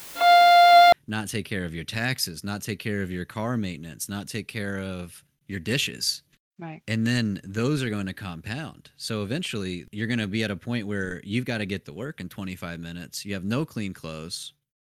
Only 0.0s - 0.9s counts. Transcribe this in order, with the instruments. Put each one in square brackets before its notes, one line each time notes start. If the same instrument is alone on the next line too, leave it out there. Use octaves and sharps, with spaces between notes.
[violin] F5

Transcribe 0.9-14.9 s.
not take care of your taxes not take care of your car maintenance not take care of your dishes. Right. and then those are going to compound. So eventually you're going to be at a point where you've got to get to work in 25 minutes. You have no clean clothes.